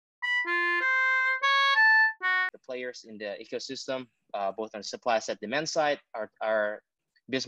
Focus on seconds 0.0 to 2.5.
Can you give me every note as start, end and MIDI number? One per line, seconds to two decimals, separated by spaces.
0.23 0.39 83
0.46 0.77 65
0.81 1.36 72
1.43 1.75 73
1.76 2.06 81
2.23 2.46 66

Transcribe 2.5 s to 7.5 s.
the players in the ecosystem, uh, both on supply side, demand side, our, our business